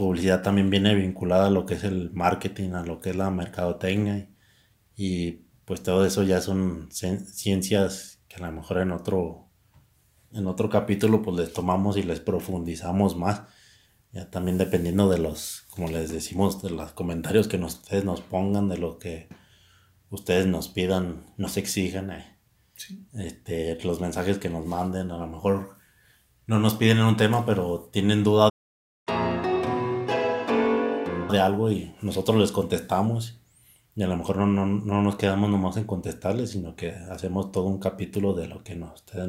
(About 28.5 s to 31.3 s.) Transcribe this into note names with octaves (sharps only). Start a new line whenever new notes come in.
F2 A#2 G#4 E5 A#5
F#4
E2 B2
G#4 B4 C5 E5
A#3 C#4 D4 G4 A4 B4
F2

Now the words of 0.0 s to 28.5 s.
publicidad también viene vinculada a lo que es el marketing, a lo que es la mercadotecnia y, pues todo eso ya son ciencias que a lo mejor en otro en otro capítulo pues les tomamos y les profundizamos más. Ya también dependiendo de los, como les decimos, de los comentarios que ustedes nos pongan, de lo que ustedes nos pidan, nos exijan. Eh este, los mensajes que nos manden, a lo mejor no nos piden en un tema, pero tienen duda